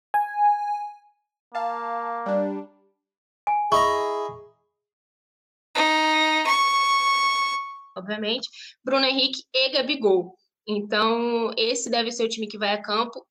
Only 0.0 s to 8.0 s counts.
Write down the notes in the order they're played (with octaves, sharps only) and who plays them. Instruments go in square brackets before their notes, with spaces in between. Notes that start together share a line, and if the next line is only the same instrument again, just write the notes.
[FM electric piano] G#5
[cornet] A#3 [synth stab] F5 A5
[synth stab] G3 D4
[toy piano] G#5
[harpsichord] E4 D#5 A#5 [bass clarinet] G#4 [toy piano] C#6
[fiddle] D#4
C#6